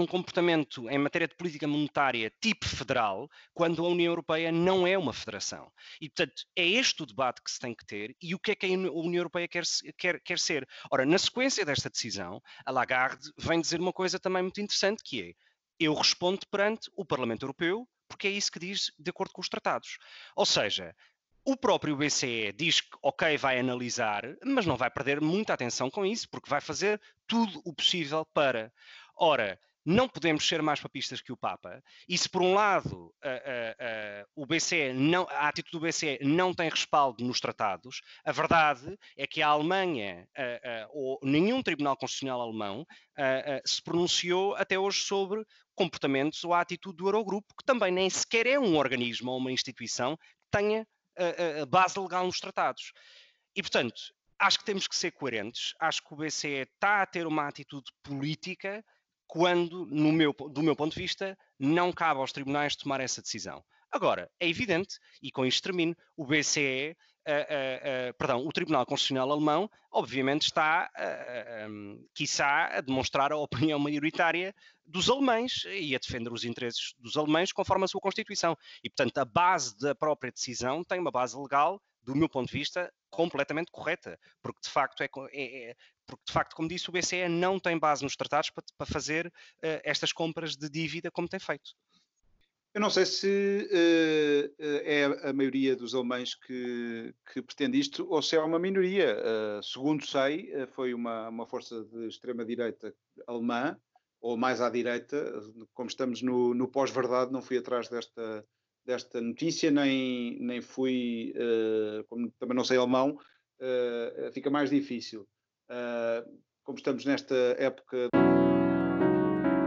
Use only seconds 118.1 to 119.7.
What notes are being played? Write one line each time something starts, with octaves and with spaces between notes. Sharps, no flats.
E2 B2 F#3 C#4 E4
C#2 C#3 F#3 D#4 F#4
C#4 E4